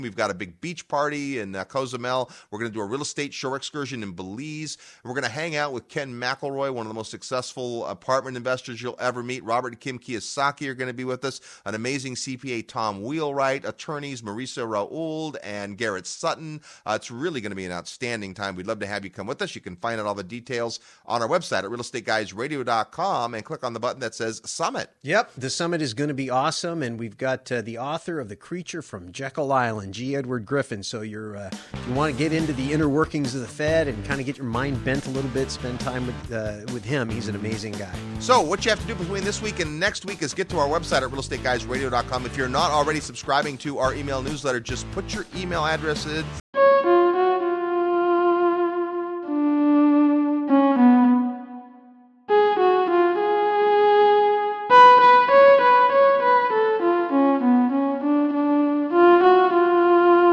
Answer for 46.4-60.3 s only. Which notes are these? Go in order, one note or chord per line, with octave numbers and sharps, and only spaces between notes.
C#5
F4
F#4
F4
D4
C#4
B3
G#4
F#4
F4
G#4
B4
B4
C#5
B4
C#5
B4
A4
F4
C#4
B3
C#4
D4
D4
F4
F#4
F4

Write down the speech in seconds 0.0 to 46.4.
We've got a big beach party in uh, Cozumel. We're going to do a real estate shore excursion in Belize. We're going to hang out with Ken McElroy, one of the most successful apartment investors you'll ever meet. Robert Kim Kiyosaki are going to be with us. An amazing CPA, Tom Wheelwright, attorneys Mauricio Rauld and Garrett Sutton. Uh, it's really going to be an outstanding time. We'd love to have you come with us. You can find out all the details on our website at realestateguysradio.com and click on the button that says Summit. Yep, the summit is going to be awesome, and we've got uh, the author of The Creature from Jekyll Island, G. Edward Griffin. So you're uh, you want to get into the inner workings of the Fed and kind of get your mind bent a little bit, spend time with uh, with him. He's an amazing guy. So what you have to do between this week and next week is get to our website at realestateguysradio.com. If you're not already subscribing to our email newsletter, just put your email address in,